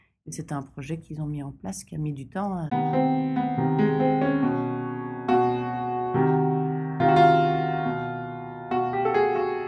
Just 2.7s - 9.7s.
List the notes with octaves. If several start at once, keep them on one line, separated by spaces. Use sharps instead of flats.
C3 D#3 B3
C4
B3
C3 D#3
G#3
C4
C#4
B2
B2 F#4
C3 D#3
C3 D#3 F4
F#4
F4
B2
B2 F#4
G4
A4
G#4
F#4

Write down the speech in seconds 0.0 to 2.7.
Et c'est un projet qu'ils ont mis en place, qui a mis du temps à